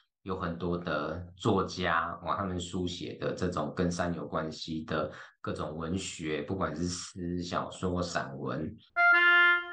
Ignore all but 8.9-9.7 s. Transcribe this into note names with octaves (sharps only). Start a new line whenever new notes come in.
F5
F4